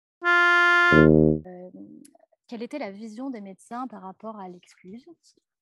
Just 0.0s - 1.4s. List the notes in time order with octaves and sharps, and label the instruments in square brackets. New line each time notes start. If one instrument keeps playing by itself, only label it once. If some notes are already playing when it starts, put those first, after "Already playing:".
[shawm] F4
[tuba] D#2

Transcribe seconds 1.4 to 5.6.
quelle était la vision des médecins par rapport à l'excuse